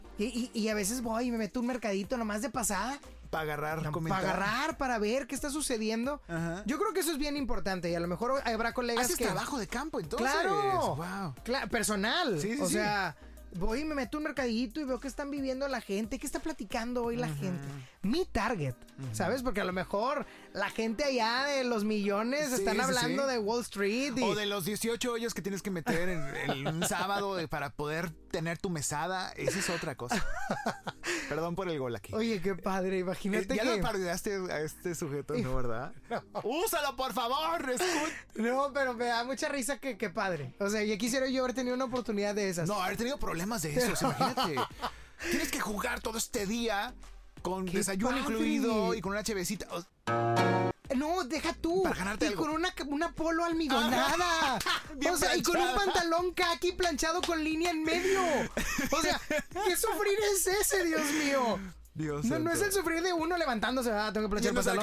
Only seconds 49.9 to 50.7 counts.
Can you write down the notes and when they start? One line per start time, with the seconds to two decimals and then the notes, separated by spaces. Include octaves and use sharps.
50.07 A#2
50.36 F#3 C#4 F#4 A#4